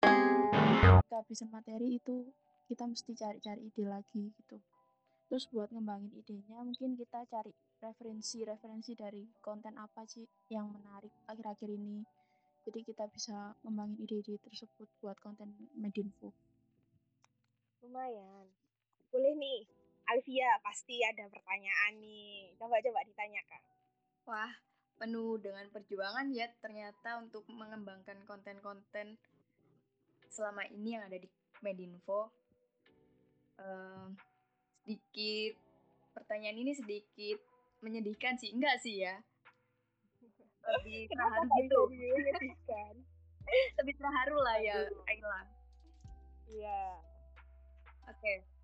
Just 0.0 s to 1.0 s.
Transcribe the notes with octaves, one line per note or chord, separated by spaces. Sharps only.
G#3 B3 C4 G4 G#4
A2 C3 D#3 G3 A3
F#3 C4
C#2 F#2 A#4 D#6